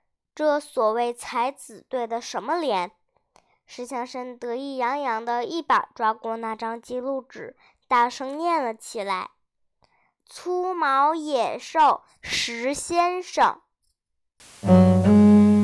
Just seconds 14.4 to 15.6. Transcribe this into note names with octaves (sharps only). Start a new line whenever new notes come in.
G2 F#3
G#3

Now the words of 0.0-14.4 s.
这所谓才子对的什么联？石墙绅得意洋洋的一把抓过那张记录纸，大声念了起来：“粗毛野兽石先生。”